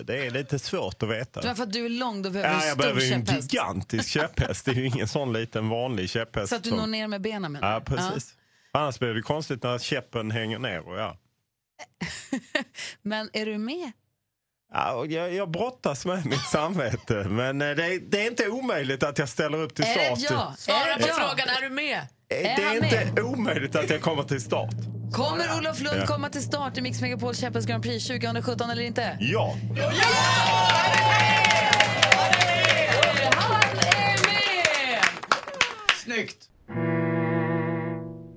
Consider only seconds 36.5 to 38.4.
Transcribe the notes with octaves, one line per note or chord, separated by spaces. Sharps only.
A#2 E3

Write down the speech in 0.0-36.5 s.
Det är lite svårt att veta. Men för att du är lång, då behöver Ja, en jag stor behöver ju en käpphäst. gigantisk käpphäst. Det är ju ingen sån liten vanlig käpphäst. Så att du som- når ner med benen menar Ja, precis. Annars blir det konstigt när käppen hänger ner. Och ja. Men är du med? Ja, jag, jag brottas med mitt samvete, men eh, det är, det är inte omöjligt att jag ställer upp till Är det start. ett ja? Svara Är på ja? frågan, är du med? Eh, Är Det han är inte omöjligt att jag kommer till start. Kommer Olof Lund Ja. komma till start i Mix Megapol käpphäst Grand Prix 2017 eller inte? Ja. Han Snyggt!